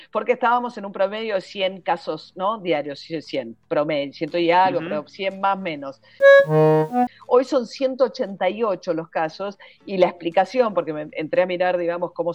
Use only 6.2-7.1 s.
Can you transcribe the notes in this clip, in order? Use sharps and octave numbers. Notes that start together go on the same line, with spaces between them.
C#5
D#3
B3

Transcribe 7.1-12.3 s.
Hoy son 188 los casos y la explicación, porque me entré a mirar, digamos, cómo